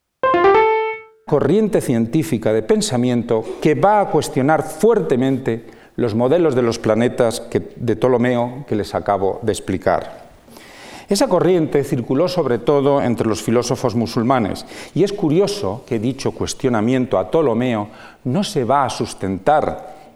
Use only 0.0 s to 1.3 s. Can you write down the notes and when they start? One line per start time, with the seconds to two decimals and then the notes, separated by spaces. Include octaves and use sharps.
0.23 C5
0.34 F4
0.44 G4
0.54 A4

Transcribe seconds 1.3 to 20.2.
corriente científica de pensamiento que va a cuestionar fuertemente los modelos de los planetas de Ptolomeo que les acabo de explicar. Esa corriente circuló sobre todo entre los filósofos musulmanes y es curioso que dicho cuestionamiento a Ptolomeo no se va a sustentar